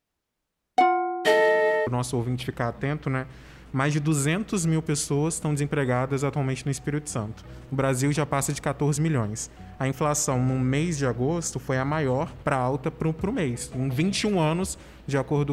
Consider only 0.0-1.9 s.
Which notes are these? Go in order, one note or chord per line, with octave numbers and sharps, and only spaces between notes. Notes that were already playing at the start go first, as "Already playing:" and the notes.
F4 F#5
A4 D#5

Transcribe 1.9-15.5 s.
o nosso ouvinte ficar atento, né? Mais de 200 mil pessoas estão desempregadas atualmente no Espírito Santo. O Brasil já passa de 14 milhões. A inflação no mês de agosto foi a maior para alta para o mês, em 21 anos, de acordo